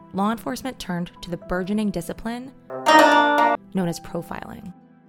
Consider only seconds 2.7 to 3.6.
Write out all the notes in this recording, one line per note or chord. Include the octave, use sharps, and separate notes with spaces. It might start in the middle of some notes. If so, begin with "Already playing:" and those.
Already playing: C3
A#3 D#4
D4
A#3
A#3